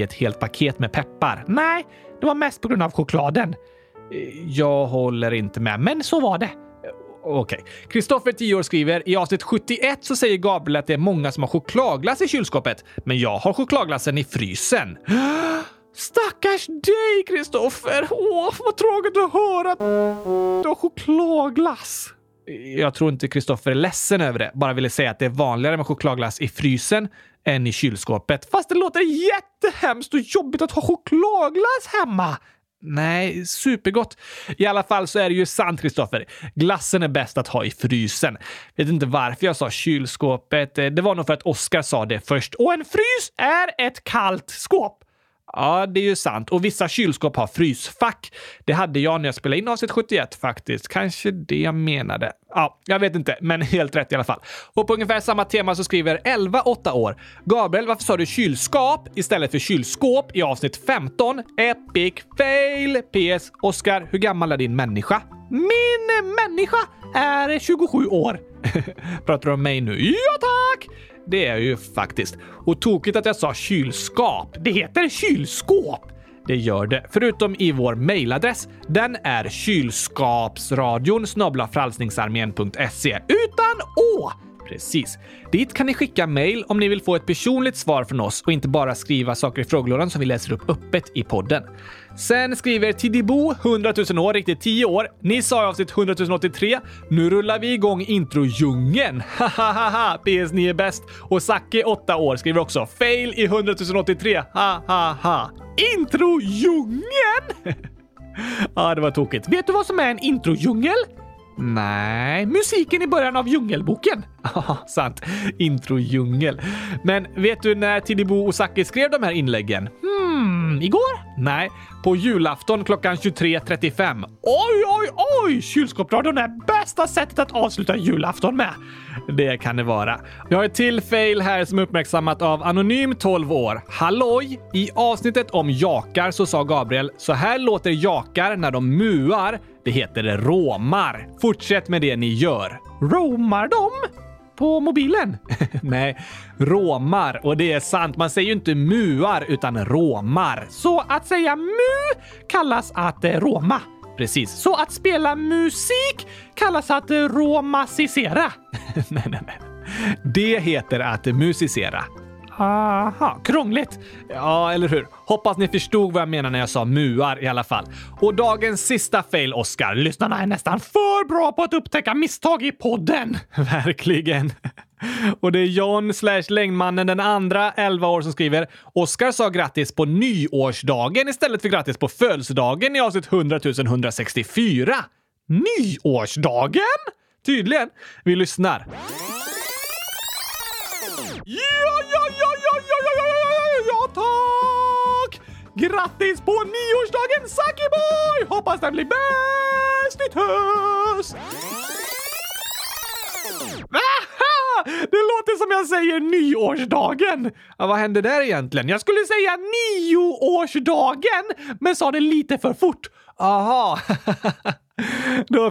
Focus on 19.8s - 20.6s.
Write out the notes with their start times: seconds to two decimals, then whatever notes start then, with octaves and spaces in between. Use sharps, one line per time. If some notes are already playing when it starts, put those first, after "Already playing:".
Already playing: G#3
20.25 F#3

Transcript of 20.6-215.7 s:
du har chokladglass. Jag tror inte Kristoffer är ledsen över det, bara ville säga att det är vanligare med chokladglass i frysen än i kylskåpet. Fast det låter jättehemskt och jobbigt att ha chokladglass hemma. Nej, supergott. I alla fall så är det ju sant, Kristoffer. Glassen är bäst att ha i frysen. Vet inte varför jag sa kylskåpet. Det var nog för att Oskar sa det först. Och en frys är ett kallt skåp. Ja, det är ju sant. Och vissa kylskåp har frysfack. Det hade jag när jag spelade in avsnitt 71 faktiskt. Kanske det jag menade. Ja, jag vet inte, men helt rätt i alla fall. Och på ungefär samma tema så skriver 11 8 år. Gabriel, varför sa du kylskap istället för kylskåp i avsnitt 15? Epic fail! PS. Oskar, hur gammal är din människa? Min människa är 27 år. Pratar du om mig nu? Ja, tack! Det är jag ju faktiskt. Och tokigt att jag sa kylskap. Det heter kylskåp. Det gör det, förutom i vår mejladress. Den är kylskapsradion frälsningsarmén.se utan å. Precis. Dit kan ni skicka mejl om ni vill få ett personligt svar från oss och inte bara skriva saker i frågelådan som vi läser upp öppet i podden. Sen skriver Tidibo, 100 000 år, riktigt 10 år. Ni sa i avsnitt 100 083. Nu rullar vi igång introdjungeln. Hahaha, PS ni är bäst. Och Saki, 8 år, skriver också fail i 100 083. Ha ha ha. Introdjungeln? Ja, det var tokigt. Vet du vad som är en introdjungel? Nej. Musiken i början av Djungelboken. Ja, sant. Introdjungel. Men vet du när Tidibo och Saki skrev de här inläggen? Hmm, Hmm, igår? Nej, på julafton klockan 23.35. Oj, oj, oj! Kylskåpsradion är bästa sättet att avsluta julafton med. Det kan det vara. Vi har ett till fail här som är uppmärksammat av Anonym 12 år. Halloj! I avsnittet om jakar så sa Gabriel “Så här låter jakar när de muar. Det heter råmar. Fortsätt med det ni gör.” Romar de? På mobilen? Nej, romar. Och det är sant, man säger ju inte muar utan romar. Så att säga mu kallas att eh, roma. Precis. Så att spela musik kallas att eh, romasisera. nej, nej, nej. Det heter att musicera. Aha, krångligt. Ja, eller hur? Hoppas ni förstod vad jag menar när jag sa muar i alla fall. Och dagens sista fail, Oscar. Lyssnarna är nästan för bra på att upptäcka misstag i podden. Verkligen. Och det är John slash längdmannen den andra 11 år som skriver Oskar sa grattis på nyårsdagen istället för grattis på födelsedagen i avsnitt 100 164. Nyårsdagen? Tydligen. Vi lyssnar. Ja, ja, ja tack! Grattis på nioårsdagen Sackiboy! Hoppas den blir bäst i höst! Det låter som jag säger nyårsdagen! Ja, vad hände där egentligen? Jag skulle säga nioårsdagen, men sa det lite för fort. Aha. Då